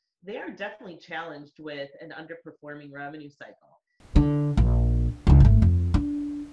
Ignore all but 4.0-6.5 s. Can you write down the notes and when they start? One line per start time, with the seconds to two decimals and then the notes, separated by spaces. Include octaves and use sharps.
4.16 D3
4.57 A#1
5.27 C#2 D4
5.40 G#1 A3
5.62 F2
5.94 D4